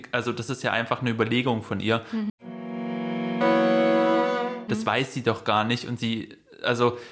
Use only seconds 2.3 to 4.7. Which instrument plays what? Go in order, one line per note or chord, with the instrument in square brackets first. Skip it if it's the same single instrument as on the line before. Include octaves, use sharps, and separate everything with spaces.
[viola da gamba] E3 F#3 A#3
[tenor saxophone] B3 [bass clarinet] E4 [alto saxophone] C#5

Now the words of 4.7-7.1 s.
das weiß sie doch gar nicht. Und sie also